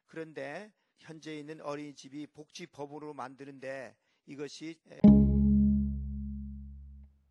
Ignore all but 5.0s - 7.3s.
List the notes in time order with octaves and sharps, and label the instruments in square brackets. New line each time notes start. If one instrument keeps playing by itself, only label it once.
[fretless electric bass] C#2 G#3